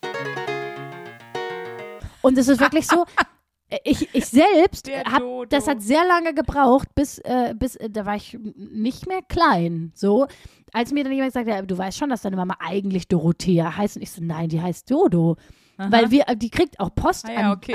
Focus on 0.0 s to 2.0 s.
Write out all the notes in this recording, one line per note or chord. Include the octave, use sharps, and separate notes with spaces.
G#3 F#4 A#4
A#4 C#5
C#3
G#4 B4
G#3 F#4 A#4
C#3 F4 G#4
G#3
C#3
F3
A#2
A#2
G#3 F#4 A#4
F3
A#2
G#3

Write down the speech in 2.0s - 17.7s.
Und es ist wirklich so, ich, ich selbst hab, das hat sehr lange gebraucht, bis, äh, bis äh, da war ich nicht mehr klein, so. Als mir dann jemand gesagt hat, ja, du weißt schon, dass deine Mama eigentlich Dorothea heißt und ich so, nein, die heißt Dodo. Weil wir, äh, die kriegt auch Post Ah ja, an, okay.